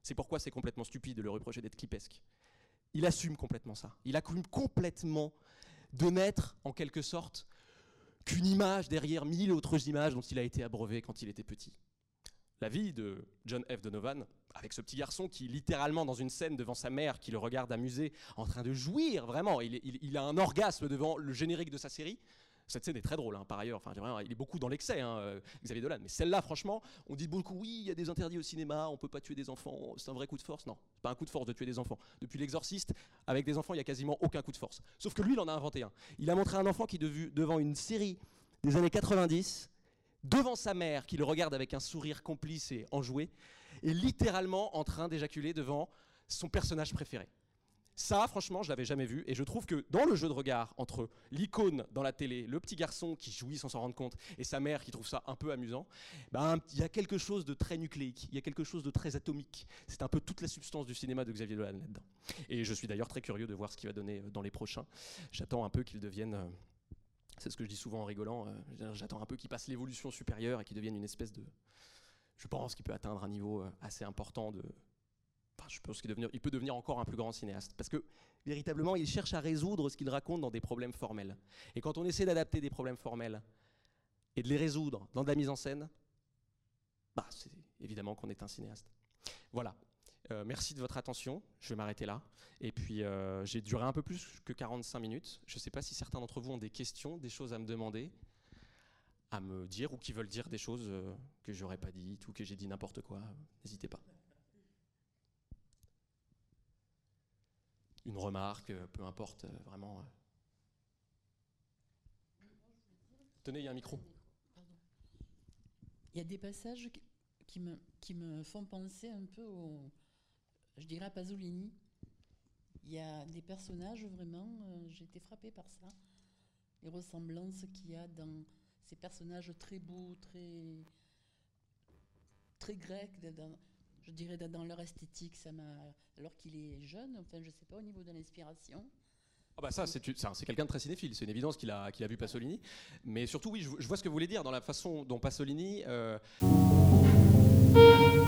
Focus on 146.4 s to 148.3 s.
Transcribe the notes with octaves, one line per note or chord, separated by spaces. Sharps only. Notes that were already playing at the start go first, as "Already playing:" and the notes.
Already playing: A#1 F#2 F#3
D#3
F#1
G3
A2
C4
A2
F#2 A#4
G1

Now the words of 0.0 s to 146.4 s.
C'est pourquoi c'est complètement stupide de le reprocher d'être clipesque. Il assume complètement ça. Il assume complètement de n'être, en quelque sorte, qu'une image derrière mille autres images dont il a été abreuvé quand il était petit. La vie de John F. Donovan, avec ce petit garçon qui, littéralement, dans une scène devant sa mère, qui le regarde amusé, en train de jouir, vraiment, il, a un orgasme devant le générique de sa série. Cette scène est très drôle, hein, par ailleurs. Enfin, il est beaucoup dans l'excès, hein, euh, Xavier Dolan. Mais celle-là, franchement, on dit beaucoup, oui, il y a des interdits au cinéma, on peut pas tuer des enfants, c'est un vrai coup de force. Non, c'est pas un coup de force de tuer des enfants. Depuis l'exorciste, avec des enfants, il y a quasiment aucun coup de force. Sauf que lui, il en a inventé un. Il a montré un enfant qui, devu- devant une série des années 90, devant sa mère qui le regarde avec un sourire complice et enjoué, est littéralement en train d'éjaculer devant son personnage préféré. Ça, franchement, je l'avais jamais vu, et je trouve que dans le jeu de regard entre l'icône dans la télé, le petit garçon qui jouit sans s'en rendre compte, et sa mère qui trouve ça un peu amusant, ben, il y a quelque chose de très nucléique, il y a quelque chose de très atomique. C'est un peu toute la substance du cinéma de Xavier Dolan là-dedans. Et je suis d'ailleurs très curieux de voir ce qu'il va donner euh, dans les prochains. J'attends un peu qu'il devienne euh, c'est ce que je dis souvent en rigolant. euh, J'attends un peu qu'il passe l'évolution supérieure et qu'il devienne une espèce de. Je pense qu'il peut atteindre un niveau euh, assez important de. Enfin, je pense qu'il devenir- peut devenir encore un plus grand cinéaste. Parce que véritablement, il cherche à résoudre ce qu'il raconte dans des problèmes formels. Et quand on essaie d'adapter des problèmes formels et de les résoudre dans de la mise en scène, bah, c'est évidemment qu'on est un cinéaste. Voilà. Euh, merci de votre attention. Je vais m'arrêter là. Et puis, euh, j'ai duré un peu plus que 45 minutes. Je ne sais pas si certains d'entre vous ont des questions, des choses à me demander, à me dire, ou qui veulent dire des choses euh, que j'aurais pas dites ou que j'ai dit n'importe quoi. N'hésitez pas. Une remarque, peu importe, vraiment. Tenez, il y a un micro. Il y a des passages qui me font penser un peu au, je dirais à Pasolini. Il y a des personnages vraiment, euh, j'ai été frappée par ça, les ressemblances qu'il y a dans ces personnages très beaux, très très grecs, dans- je dirais dans leur esthétique, ça m'a, alors qu'il est jeune, enfin je sais pas au niveau de l'inspiration. Ah bah ça, c'est c'est un- c'est quelqu'un de très cinéphile, c'est une évidence qu'il a, qu'il a vu Pasolini. Mais surtout, oui, je, je vois ce que vous voulez dire dans la façon dont Pasolini, euh,